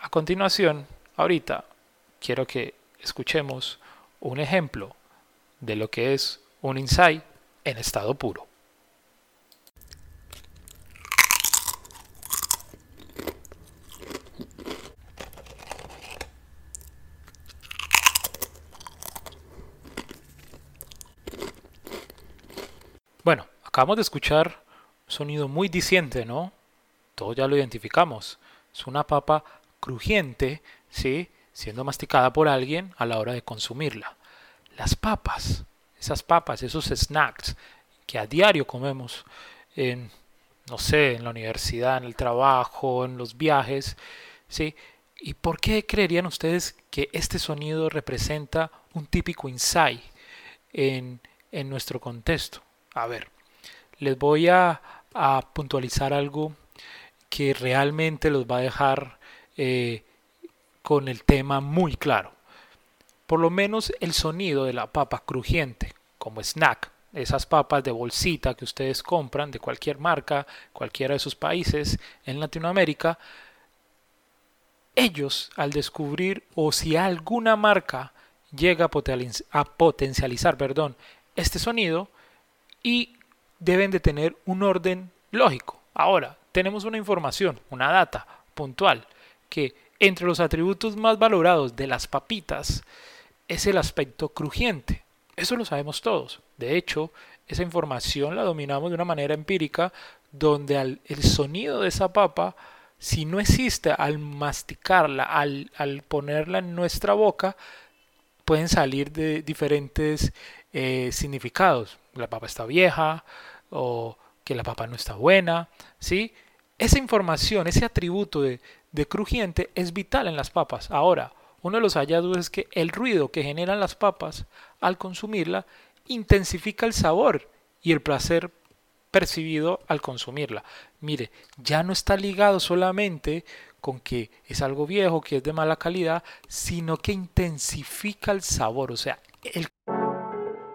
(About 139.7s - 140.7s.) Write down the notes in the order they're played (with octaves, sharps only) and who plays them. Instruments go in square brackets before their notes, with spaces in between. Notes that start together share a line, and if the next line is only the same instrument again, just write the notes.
[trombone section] C#3 F#3 A3 [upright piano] A4
[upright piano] A4
G#4
A4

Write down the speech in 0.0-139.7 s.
a continuación, ahorita, quiero que escuchemos un ejemplo de lo que es un insight en estado puro. Bueno, acabamos de escuchar un sonido muy diciente, ¿no? Todos ya lo identificamos. Es una papa crujiente, ¿sí? Siendo masticada por alguien a la hora de consumirla. Las papas, esas papas, esos snacks que a diario comemos en, no sé, en la universidad, en el trabajo, en los viajes, ¿sí? ¿Y por qué creerían ustedes que este sonido representa un típico insight en, en nuestro contexto? A ver, les voy a, puntualizar algo que realmente los va a dejar eh, con el tema muy claro. Por lo menos el sonido de la papa crujiente, como snack, esas papas de bolsita que ustedes compran de cualquier marca, cualquiera de sus países en Latinoamérica, ellos al descubrir o si alguna marca llega a potencializar perdón, este sonido y deben de tener un orden lógico. Ahora, tenemos una información, una data puntual, que entre los atributos más valorados de las papitas es el aspecto crujiente. Eso lo sabemos todos. De hecho, esa información la dominamos de una manera empírica donde el sonido de esa papa, si no existe al masticarla, al, ponerla en nuestra boca, pueden salir de diferentes eh, significados. La papa está vieja o que la papa no está buena. ¿sí? Esa información, ese atributo de, de crujiente es vital en las papas. Ahora, uno de los hallazgos es que el ruido que generan las papas al consumirla intensifica el sabor y el placer percibido al consumirla. Mire, ya no está ligado solamente con que es algo viejo, que es de mala calidad, sino que intensifica el sabor. O sea, el